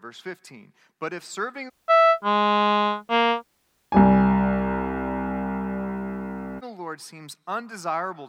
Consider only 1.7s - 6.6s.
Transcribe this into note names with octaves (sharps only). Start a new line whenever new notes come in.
E5
G#3
A#3
C2 G3 G#5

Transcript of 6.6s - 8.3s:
the Lord seems undesirable